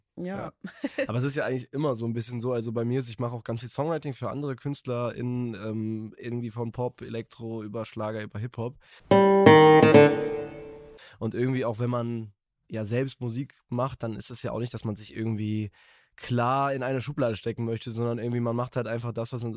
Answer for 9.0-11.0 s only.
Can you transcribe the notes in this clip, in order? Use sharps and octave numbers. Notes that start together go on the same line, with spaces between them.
G3
D#3
D#3
D3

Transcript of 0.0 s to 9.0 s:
Ja. Aber es ist ja eigentlich immer so ein bisschen so. Also bei mir ist, ich mache auch ganz viel Songwriting für andere Künstler in ähm, irgendwie von Pop, Elektro über Schlager, über Hip Hop.